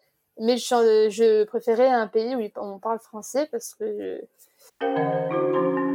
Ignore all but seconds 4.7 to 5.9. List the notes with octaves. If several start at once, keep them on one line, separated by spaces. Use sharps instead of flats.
C#4 G4 A#4 C5 F5 G5
D3 E3 C5 D#5 F#5
C5
D4 E4 F#4 C5
F3 C#4 F#4 C5 A#5 C6
C#4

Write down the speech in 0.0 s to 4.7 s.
mais je, je, préférais un pays où on parle français parce que,